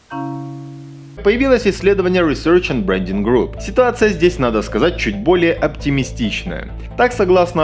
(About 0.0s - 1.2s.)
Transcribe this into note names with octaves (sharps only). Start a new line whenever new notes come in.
C#3 C#4 E4 F5 A#5 G6